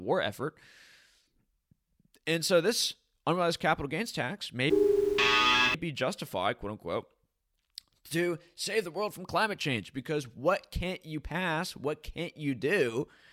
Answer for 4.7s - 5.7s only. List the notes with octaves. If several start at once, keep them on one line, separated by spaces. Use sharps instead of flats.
D#4 G4 G#4
B2
G#6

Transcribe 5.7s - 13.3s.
be justified, quote unquote, to save the world from climate change because what can't you pass? What can't you do